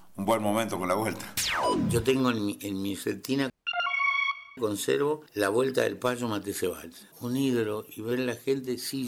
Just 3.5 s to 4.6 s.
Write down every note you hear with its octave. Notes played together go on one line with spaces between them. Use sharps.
F6
F5
F6
C#6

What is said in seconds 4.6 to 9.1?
conservo la vuelta del Payo Matecebal. Un ídolo y ver la gente sí